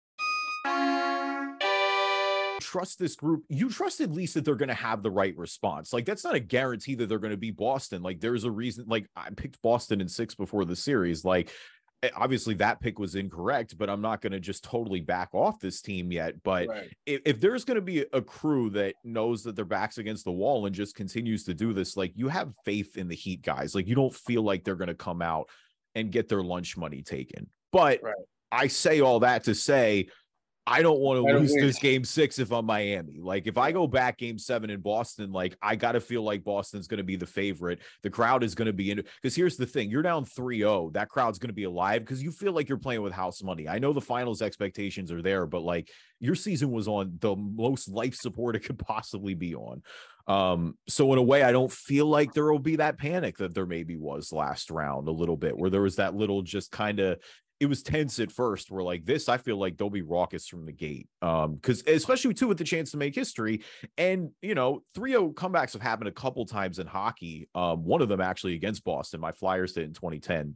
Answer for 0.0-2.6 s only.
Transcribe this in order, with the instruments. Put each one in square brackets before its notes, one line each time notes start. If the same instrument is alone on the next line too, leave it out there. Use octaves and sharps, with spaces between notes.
[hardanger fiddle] D#6
[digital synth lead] C#4 [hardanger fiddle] F4
[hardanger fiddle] G4 B4 [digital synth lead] D5